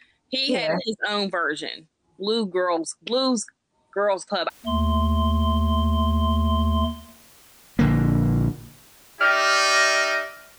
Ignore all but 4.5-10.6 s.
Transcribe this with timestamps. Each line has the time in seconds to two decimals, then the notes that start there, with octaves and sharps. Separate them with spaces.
4.66 D#2 A3 C6
7.79 A#1 D3 A#3
9.21 D#4 G4 D5 E5 F6